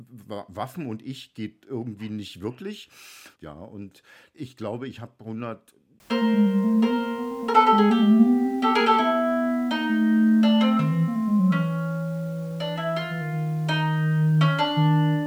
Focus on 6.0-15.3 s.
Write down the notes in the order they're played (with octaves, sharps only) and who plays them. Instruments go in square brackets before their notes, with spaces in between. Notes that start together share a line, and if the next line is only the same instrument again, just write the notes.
[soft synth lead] A#3 [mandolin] A#4 C5
[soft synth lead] A3
G#3
G3
A3
[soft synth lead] A#3 [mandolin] A#4 C5
[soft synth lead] B3
A#3
B3
C4
A#3
[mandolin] A#4
[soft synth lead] B3 [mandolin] A4 B4
[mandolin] G4 A4
[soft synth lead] G#3
[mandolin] G#4
[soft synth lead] A#3 [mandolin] G4
[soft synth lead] G#3
A3
A#3
B3
C4
[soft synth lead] B3 [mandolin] G4 A4
[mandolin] G#4 A#4
[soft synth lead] A#3
[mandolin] G4 A4
[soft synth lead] B3 [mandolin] E4
[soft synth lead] A#3 [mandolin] D#4
[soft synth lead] A3
[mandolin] D4
C4
[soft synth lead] D#3 [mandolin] C4
[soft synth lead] E3
A#3
A3
G#3
F#3
[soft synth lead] E3 [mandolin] C#4
[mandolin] D4
E4
F4
[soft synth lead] E3
D#3
D#3
[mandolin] D#4
C#4
D4
[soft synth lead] D#3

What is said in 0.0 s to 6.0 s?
Waffen und ich geht irgendwie nicht wirklich. Ja, und ich glaube, ich habe 100